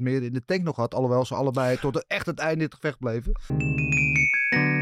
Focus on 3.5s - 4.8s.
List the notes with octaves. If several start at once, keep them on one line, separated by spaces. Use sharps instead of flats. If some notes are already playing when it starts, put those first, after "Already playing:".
Already playing: D2 C3 D#3 G#3 C4
E7
D#7
D#7
D7
C#7
G#6
D3 F#3 B3 A#6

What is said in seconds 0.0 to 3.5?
meer in de tank nog had. Alhoewel ze allebei tot echt het einde in het gevecht bleven.